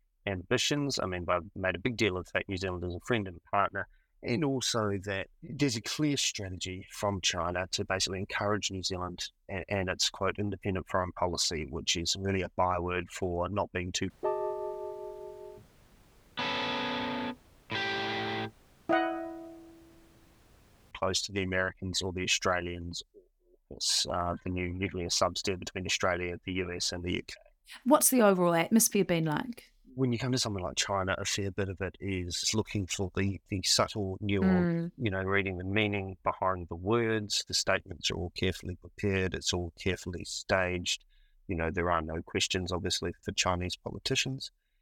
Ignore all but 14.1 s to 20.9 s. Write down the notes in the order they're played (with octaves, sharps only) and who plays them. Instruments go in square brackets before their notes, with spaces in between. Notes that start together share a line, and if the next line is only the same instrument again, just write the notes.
[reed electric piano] F#4 G#4 D#5 A5 D6
[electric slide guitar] B3 C#4 A4
A2 G4
[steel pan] E4 D#5 F#5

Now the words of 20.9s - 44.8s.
close to the Americans or the Australians. Uh, the new nuclear substance between Australia, the US, and the UK What's the overall atmosphere been like? When you come to something like China, a fair bit of it is looking for the, the subtle nuance, you know, reading the meaning behind the words. The statements are all carefully prepared, it's all carefully staged. You know, there are no questions, obviously, for Chinese politicians.